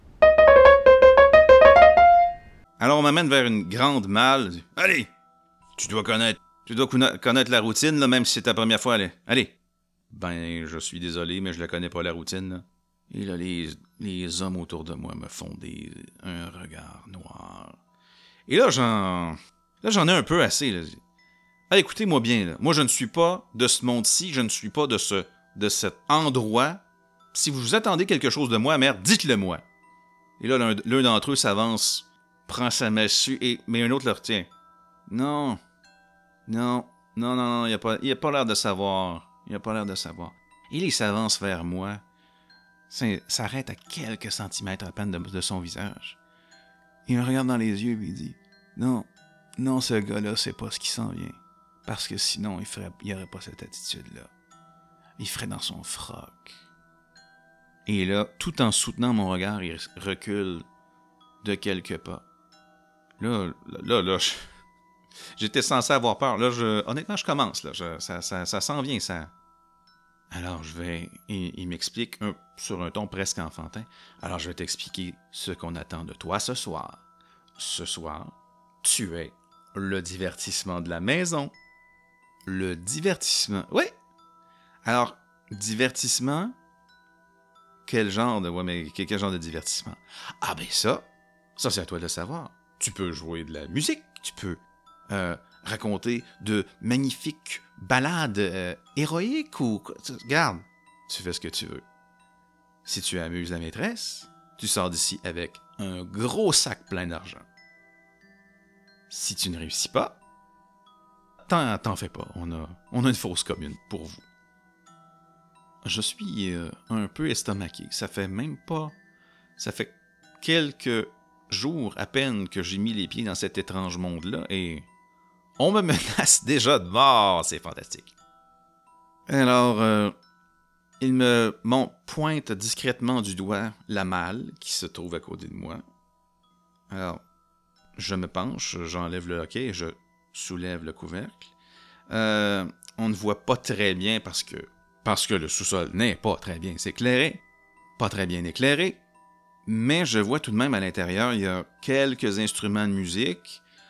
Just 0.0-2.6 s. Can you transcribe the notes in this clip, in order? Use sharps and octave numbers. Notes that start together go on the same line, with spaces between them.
D#5
D#5
C#5
C5
C#5
C5
C5
C#5
D#5
C5
D#5
C#5
F5
D#5
F5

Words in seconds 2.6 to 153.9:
Alors on m'amène vers une grande malle. Allez, tu dois connaître, tu dois connaître la routine, là, même si c'est ta première fois. Allez, allez. Ben, je suis désolé, mais je la connais pas la routine. Et là, les, les hommes autour de moi me font des, un regard noir. Et là, j'en, là, j'en ai un peu assez. Là. Ah, écoutez-moi bien, moi je ne suis pas de ce monde-ci, je ne suis pas de ce de cet endroit. Si vous attendez quelque chose de moi, mère, dites-le moi. Et là, l'un d'entre eux s'avance, prend sa massue, et mais un autre le retient. Non, non, non, non, non, il n'a pas, a pas l'air de savoir. Il n'a pas l'air de savoir. Et il s'avance vers moi, s'arrête à quelques centimètres à peine de, de, son visage. Il me regarde dans les yeux et il dit Non, non, ce gars-là, c'est pas ce qui s'en vient. Parce que sinon, il ferait, il aurait pas cette attitude-là. Il ferait dans son froc. Et là, tout en soutenant mon regard, il recule de quelques pas. Là, là, là, j'étais censé avoir peur. Là, honnêtement, je commence. Là, ça, ça, ça s'en vient, ça. Alors, je vais. Il, m'explique sur un ton presque enfantin. Alors, je vais t'expliquer ce qu'on attend de toi ce soir. Ce soir, tu es le divertissement de la maison le divertissement. Oui. Alors, divertissement, quel genre de. Ouais, mais quel genre de divertissement? Ah, ben ça, ça c'est à toi de le savoir. Tu peux jouer de la musique, tu peux euh, raconter de magnifiques ballades euh, héroïques ou. Regarde, tu fais ce que tu veux. Si tu amuses la maîtresse, tu sors d'ici avec un gros sac plein d'argent. Si tu ne réussis pas, t'en fais pas, on a, on a une fausse commune pour vous. Je suis euh, un peu estomaqué. Ça fait même pas. Ça fait quelques jours à peine que j'ai mis les pieds dans cet étrange monde-là et on me menace déjà de mort. C'est fantastique. Alors, euh, il me pointe discrètement du doigt la malle qui se trouve à côté de moi. Alors, je me penche, j'enlève le hockey et je soulève le couvercle. Euh, on ne voit pas très bien parce que, parce que le sous-sol n'est pas très bien éclairé, pas très bien éclairé, mais je vois tout de même à l'intérieur, il y a quelques instruments de musique,